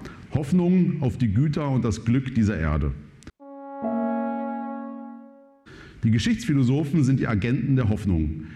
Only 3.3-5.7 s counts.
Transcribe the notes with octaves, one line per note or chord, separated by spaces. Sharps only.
C#4
A#3 E5